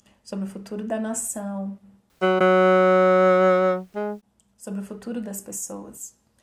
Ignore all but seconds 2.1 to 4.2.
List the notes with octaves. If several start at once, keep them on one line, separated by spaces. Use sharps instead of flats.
F#3
F#3
G#3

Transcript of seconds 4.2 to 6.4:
sobre o futuro das pessoas.